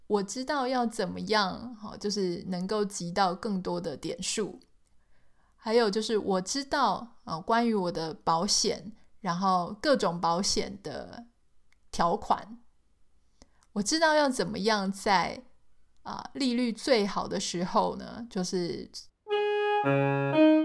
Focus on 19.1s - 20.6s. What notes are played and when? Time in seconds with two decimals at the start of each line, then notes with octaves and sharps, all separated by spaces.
19.29 G#4
19.83 C#3
20.33 D#4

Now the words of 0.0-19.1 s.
我知道要怎么样，哈，就是能够集到更多的点数。还有就是我知道啊，关于我的保险，然后各种保险的条款，我知道要怎么样在啊利率最好的时候呢，就是